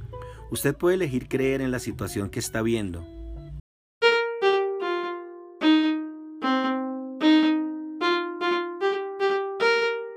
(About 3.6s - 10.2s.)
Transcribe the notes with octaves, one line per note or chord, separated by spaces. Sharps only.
A#4
G4
F4
D#4
C4
D#4
F4
F4
G4
G4
A#4